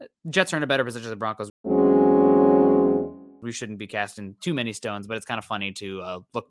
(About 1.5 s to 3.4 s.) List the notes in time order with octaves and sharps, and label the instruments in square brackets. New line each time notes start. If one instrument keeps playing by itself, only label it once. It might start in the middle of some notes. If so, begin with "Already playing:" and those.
[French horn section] E2 F#3 G#3 C4 C#4